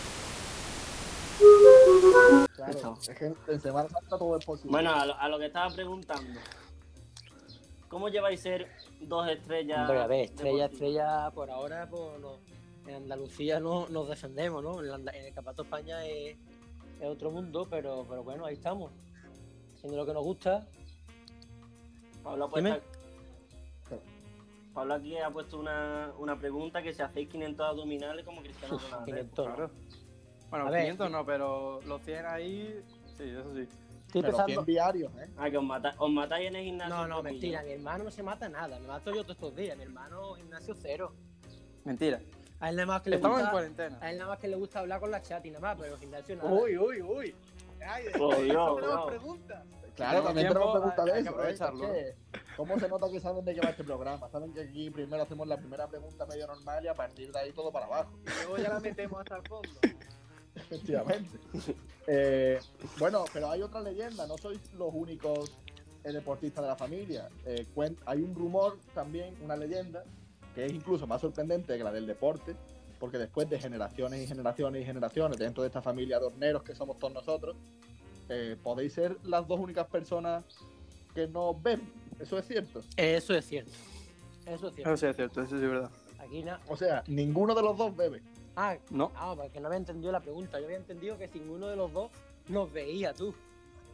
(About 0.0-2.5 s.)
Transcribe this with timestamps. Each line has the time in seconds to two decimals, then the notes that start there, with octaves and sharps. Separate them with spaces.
1.40 G#4
1.63 C5
1.85 F#4
2.01 F#4
2.13 B4
2.30 C#4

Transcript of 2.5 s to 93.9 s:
Claro, es que en Semana Santa todo es posible. Bueno, a lo, a lo que estaba preguntando. ¿Cómo lleváis ser dos estrellas? Hombre, a ver, estrella, estrella, por ahora, pues no. En Andalucía no, nos defendemos, ¿no? En, la- en el Campeonato de España es, es otro mundo, pero, pero bueno, ahí estamos. Haciendo lo que nos gusta. Pablo, puesto- Pablo aquí ha puesto una, una pregunta que si hacéis 500 abdominales como Cristiano Ronaldo. 500. Claro. Bueno, A ver. 500 no, pero los 100 ahí, sí, eso sí. Estoy Pero pensando. 100 diarios, ¿eh? Ah, que os, mata- os matáis en el gimnasio. No, no, mentira. Mi hermano no se mata nada. Me mato yo todos estos días. Mi hermano, gimnasio cero. Mentira. A él nada más que le Estamos en gusta. cuarentena. A él nada más que le gusta hablar con la chat y nada más, pero gimnasio nada. Uy, uy, uy. Ay, de Oh, Dios, tenemos Dios. preguntas. Claro, también tenemos preguntas de hay que eso. ¿eh? ¿Cómo se nota que saben de qué va este programa? Saben que aquí primero hacemos la primera pregunta medio normal y a partir de ahí todo para abajo. Y luego ya la metemos hasta el fondo. Efectivamente. Eh, bueno, pero hay otra leyenda, no sois los únicos eh, deportistas de la familia. Eh, hay un rumor también, una leyenda, que es incluso más sorprendente que la del deporte, porque después de generaciones y generaciones y generaciones dentro de esta familia de horneros que somos todos nosotros, eh, podéis ser las dos únicas personas que nos ven. ¿Eso es cierto? Eso es cierto. Eso es cierto. Eso sí es cierto, eso sí es verdad. Aquí nada. O sea, ninguno de los dos bebe. Ah, No. ah, porque no había entendido la pregunta. Yo había entendido que ninguno de los dos nos veía tú.